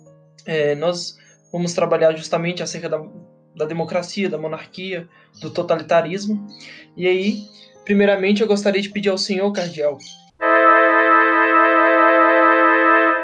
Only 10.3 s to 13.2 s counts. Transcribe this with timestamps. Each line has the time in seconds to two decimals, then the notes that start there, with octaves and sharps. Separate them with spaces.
10.41 E4 A4 C5 D#5 E5 A5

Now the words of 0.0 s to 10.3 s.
É, nós vamos trabalhar justamente acerca da, da democracia, da monarquia, do totalitarismo. E aí, primeiramente, eu gostaria de pedir ao senhor, Cardeal,